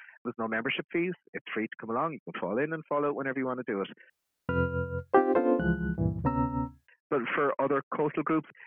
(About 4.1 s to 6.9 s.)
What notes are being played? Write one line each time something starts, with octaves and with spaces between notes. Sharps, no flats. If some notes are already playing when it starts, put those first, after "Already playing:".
F2 C3 B4 F6
C4 D#4 F4 G4 C5
B3 C#4 D4 F4 A4 C5
C#2 E3 F3 G#3 F#6
C#2 G2 A#2 E3
D2 C3 B3 C#4 A#5 E6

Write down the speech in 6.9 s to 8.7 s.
But for other coastal groups,